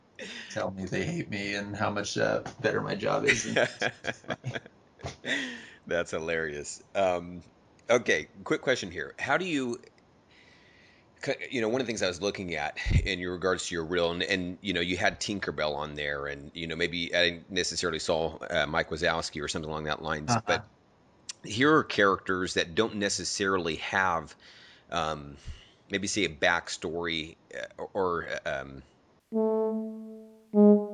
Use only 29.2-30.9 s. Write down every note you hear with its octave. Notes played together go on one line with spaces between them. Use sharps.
A3
G#3